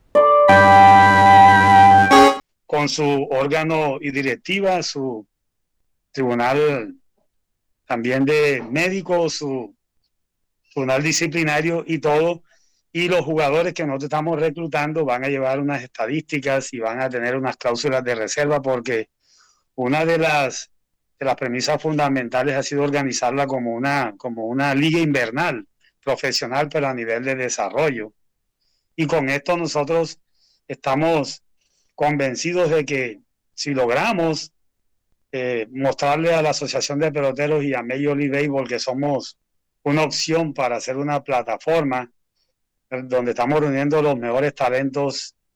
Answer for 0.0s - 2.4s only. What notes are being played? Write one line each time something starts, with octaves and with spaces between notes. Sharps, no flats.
D5 C6
G2 G5 B5
C#4 G#4 C#5